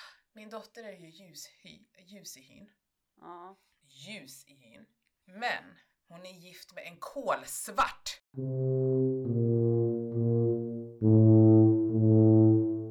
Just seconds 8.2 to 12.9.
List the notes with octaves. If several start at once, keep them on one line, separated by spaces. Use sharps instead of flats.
C3
A#2
A#2
A2
A2